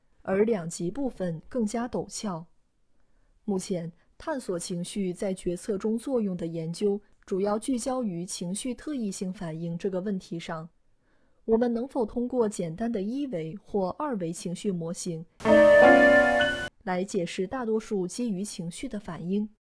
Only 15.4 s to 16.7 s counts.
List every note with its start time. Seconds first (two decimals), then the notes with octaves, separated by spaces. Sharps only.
15.45 A3 D#4 D5
15.82 B3 C#4 F4
16.39 F#6 F#7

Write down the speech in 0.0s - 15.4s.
而两极部分更加陡峭。目前，探索情绪在决策中作用的研究主要聚焦于情绪特异性反应这个问题上。我们能否通过简单的一维或二维情绪模型